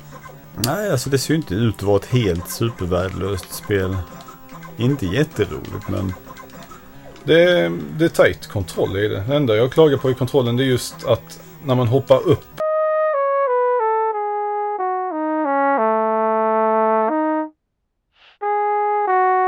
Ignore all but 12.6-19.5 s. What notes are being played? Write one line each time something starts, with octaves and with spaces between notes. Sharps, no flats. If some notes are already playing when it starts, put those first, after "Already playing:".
Already playing: D#5
C#5
B4
A4
G#4
F#4
D#4
C#4
A3
D#4
G#4
F#4